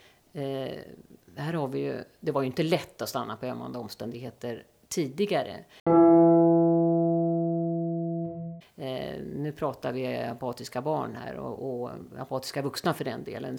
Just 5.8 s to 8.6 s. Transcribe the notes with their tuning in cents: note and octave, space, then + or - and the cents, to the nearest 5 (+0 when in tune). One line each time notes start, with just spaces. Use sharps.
E3 +25 E5 +30